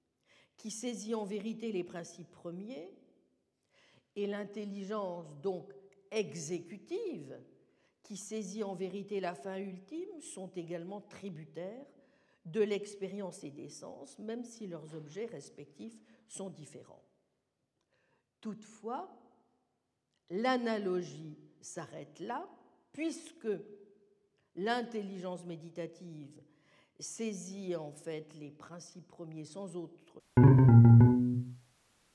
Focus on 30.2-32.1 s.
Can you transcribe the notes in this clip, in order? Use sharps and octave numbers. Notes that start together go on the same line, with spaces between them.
B2
C#3
C3
C3
A#2
A#2
B2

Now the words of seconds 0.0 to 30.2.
qui saisit en vérité les principes premiers, et l'intelligence donc exécutive, qui saisit en vérité la fin ultime, sont également tributaires de l'expérience et des sens, même si leurs objets respectifs sont différents. Toutefois, l'analogie s'arrête là, puisque l'intelligence méditative saisit en fait les principes premiers sans autre